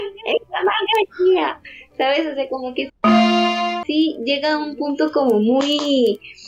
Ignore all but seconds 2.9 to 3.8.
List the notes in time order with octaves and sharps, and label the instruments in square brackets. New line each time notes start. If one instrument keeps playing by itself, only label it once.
[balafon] A3 [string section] F4